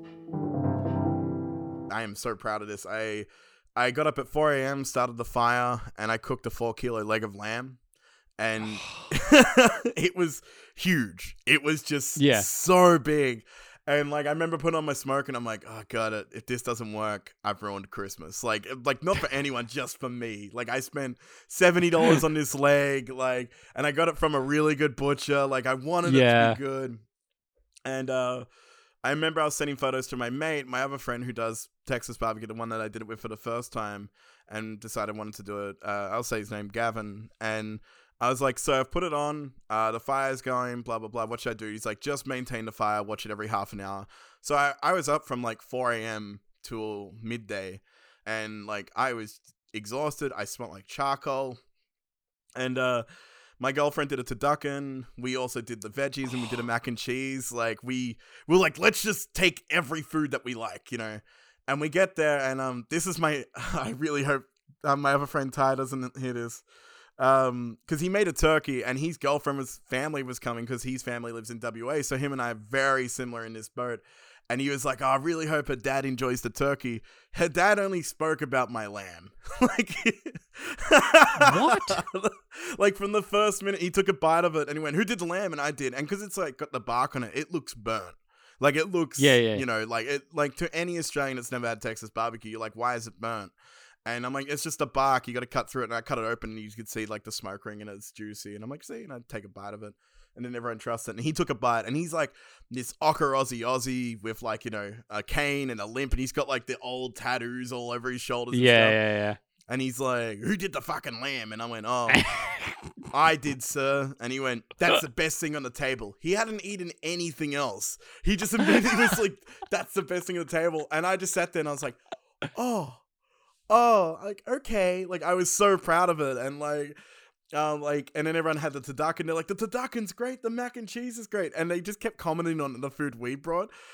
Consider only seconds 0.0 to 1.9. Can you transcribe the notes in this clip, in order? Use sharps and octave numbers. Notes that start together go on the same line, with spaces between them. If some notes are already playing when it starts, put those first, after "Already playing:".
Already playing: E3 A3
E3
D3 G3
A2 D3
G2 C3
G2 C3
G2 C3
C3 E3
D3 G3
C3 E3